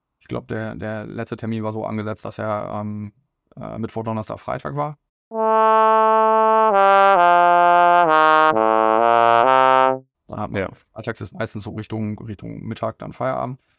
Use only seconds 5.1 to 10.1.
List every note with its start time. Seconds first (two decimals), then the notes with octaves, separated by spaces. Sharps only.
5.34 A3
6.71 G3
7.16 F3
8.07 D#3
8.54 A2
8.99 A#2
9.44 C3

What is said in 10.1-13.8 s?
Dann hat man ja. Freitags ist meistens so Richtung, Richtung Mittag, dann Feierabend.